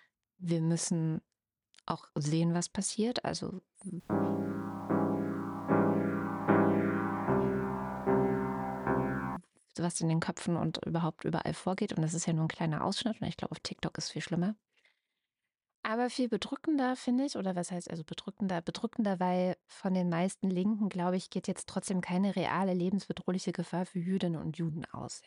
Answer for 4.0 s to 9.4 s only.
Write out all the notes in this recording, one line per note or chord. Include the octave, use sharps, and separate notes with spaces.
G#2 E3 G3 C#4
G#2 E3 G3 C#4
G#2 E3 G3 C#4
G#2 E3 G3 C#4
C#2 C3 G3
C#2 C3 G3
C#2 C3 G3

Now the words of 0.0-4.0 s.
wir müssen auch sehen, was passiert, also